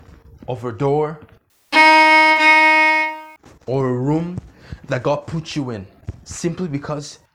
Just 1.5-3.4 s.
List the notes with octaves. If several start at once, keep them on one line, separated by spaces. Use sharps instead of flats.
D#4
D#4